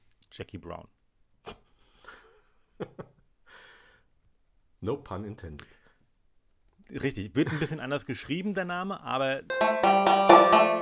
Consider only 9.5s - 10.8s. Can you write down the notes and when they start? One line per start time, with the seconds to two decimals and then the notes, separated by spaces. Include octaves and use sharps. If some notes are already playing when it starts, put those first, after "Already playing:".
Already playing: C5
9.61 A3
9.83 G3
10.07 G3
10.29 F3 D5
10.52 A3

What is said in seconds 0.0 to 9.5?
Jackie Brown. no pun intended. Richtig, wird ein bisschen anders geschrieben, der Name, aber